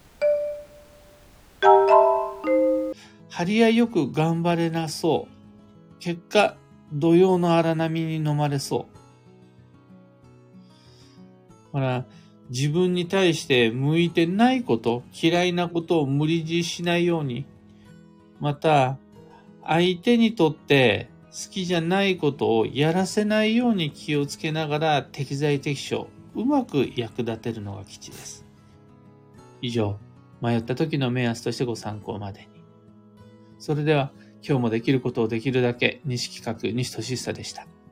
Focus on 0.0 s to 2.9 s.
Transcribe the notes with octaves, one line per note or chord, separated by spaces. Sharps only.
D5
G4 D#5 F#5 G#5 A#5 E6
D#5 E5 A5 B5 C6
D#4 C5